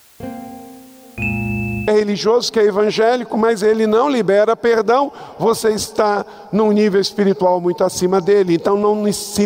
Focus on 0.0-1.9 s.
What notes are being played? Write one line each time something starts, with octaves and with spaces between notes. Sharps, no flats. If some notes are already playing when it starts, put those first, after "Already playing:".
A#3 C4
C2 F2 A#2 G#3 D#7 E7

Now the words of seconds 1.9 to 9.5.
é religioso, que é evangélico, mas ele não libera perdão, você está num nível espiritual muito acima dele. Então não se